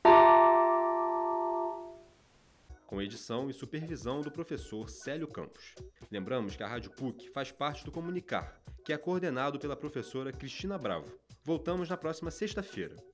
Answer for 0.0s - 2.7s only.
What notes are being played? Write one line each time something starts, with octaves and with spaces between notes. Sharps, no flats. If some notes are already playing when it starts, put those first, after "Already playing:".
F4 G4 E5 A5 A#5 D6